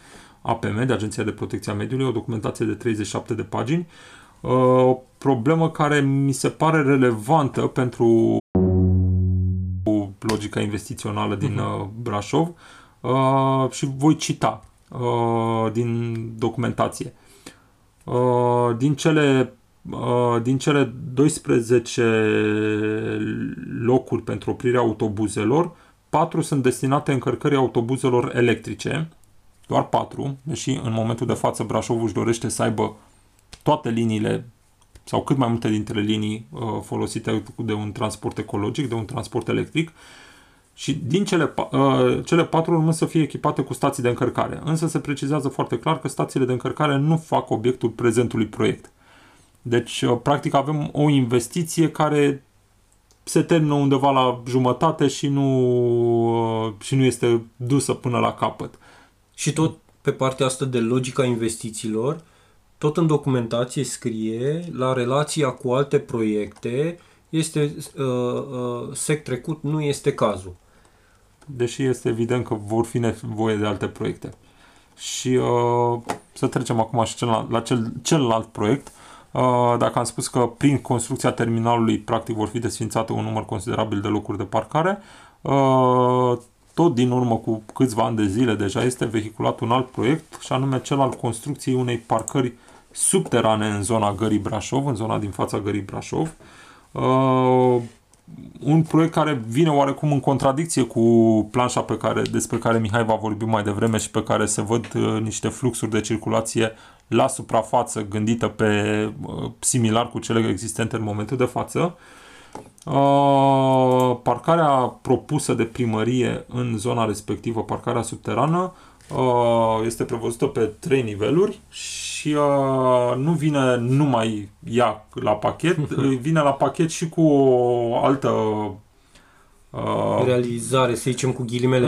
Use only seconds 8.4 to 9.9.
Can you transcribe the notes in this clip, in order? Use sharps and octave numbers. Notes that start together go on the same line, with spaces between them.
F#2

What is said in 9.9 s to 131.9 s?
logica investițională din uh-huh. Brașov uh, și voi cita uh, din documentație. Uh, din cele Uh, din cele 12 locuri pentru oprirea autobuzelor, 4 sunt destinate încărcării autobuzelor electrice, doar 4, deși în momentul de față Brașov își dorește să aibă toate liniile sau cât mai multe dintre linii uh, folosite de un transport ecologic, de un transport electric și din cele, uh, cele patru urmă să fie echipate cu stații de încărcare. Însă se precizează foarte clar că stațiile de încărcare nu fac obiectul prezentului proiect. Deci, uh, practic, avem o investiție care se termină undeva la jumătate și nu, uh, și nu este dusă până la capăt. Și tot pe partea asta de logica investițiilor, tot în documentație scrie la relația cu alte proiecte este uh, uh, sec trecut, nu este cazul. Deși este evident că vor fi nevoie de alte proiecte. Și uh, să trecem acum și celălalt, la cel, celălalt proiect, Uh, dacă am spus că prin construcția terminalului practic vor fi desfințate un număr considerabil de locuri de parcare, uh, tot din urmă cu câțiva ani de zile deja este vehiculat un alt proiect și anume cel al construcției unei parcări subterane în zona Gării Brașov, în zona din fața Gării Brașov. Uh, un proiect care vine oarecum în contradicție cu planșa pe care, despre care Mihai va vorbi mai devreme și pe care se văd uh, niște fluxuri de circulație la suprafață gândită pe uh, similar cu cele existente în momentul de față. Uh, parcarea propusă de primărie în zona respectivă, parcarea subterană, uh, este prevăzută pe trei niveluri și uh, nu vine numai ea la pachet, vine la pachet și cu o altă uh, realizare, să zicem cu ghilimele.